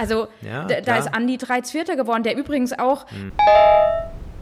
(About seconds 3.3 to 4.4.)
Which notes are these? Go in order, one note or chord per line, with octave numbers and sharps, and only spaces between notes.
G#5
D#5
E5